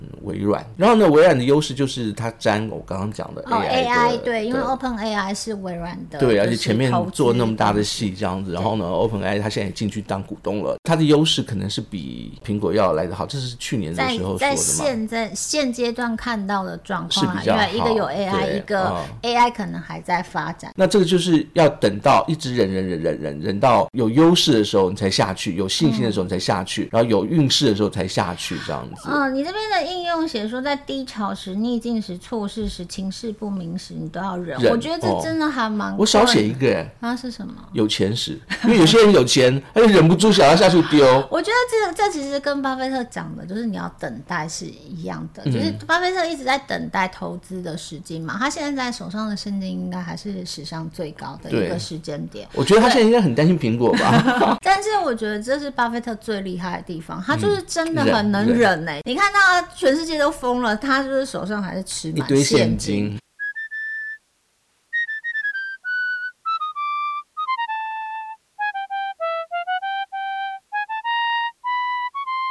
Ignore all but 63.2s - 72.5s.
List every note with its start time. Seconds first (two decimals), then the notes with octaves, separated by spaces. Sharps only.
63.40 G#6
63.55 A6
63.71 A6
64.93 A#6
65.08 A6
65.24 A#6
65.34 A6
65.43 G#6
65.53 G6
65.84 F#6
66.46 E6
66.60 D#6
66.75 D6
67.37 D#6
67.47 C6
67.57 A#5
67.68 A5
68.59 G#5
68.74 G5
68.90 G5
69.20 E5
69.51 F5
69.66 F#5
69.82 G5
70.12 G5
70.72 G#5
70.89 A5
71.04 A#5
71.64 B5
72.14 C#6
72.26 C6